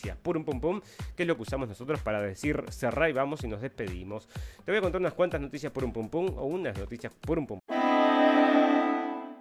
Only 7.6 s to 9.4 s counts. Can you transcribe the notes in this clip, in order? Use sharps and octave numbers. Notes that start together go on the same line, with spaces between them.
A3 B3 C4 D4 E4 D#5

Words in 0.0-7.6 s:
purum pum pum, que es lo que usamos nosotros para decir cerrar y vamos y nos despedimos. Te voy a contar unas cuantas noticias purum pum pum o unas noticias un pum